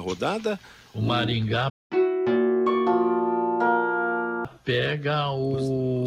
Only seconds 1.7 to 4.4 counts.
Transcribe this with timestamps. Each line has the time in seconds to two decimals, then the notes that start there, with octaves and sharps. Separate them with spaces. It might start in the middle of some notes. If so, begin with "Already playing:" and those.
1.92 E4 F#4
2.26 A#2
2.66 D5 C#6
2.87 F3
3.60 A#3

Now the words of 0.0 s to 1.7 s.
rodada? O Maringá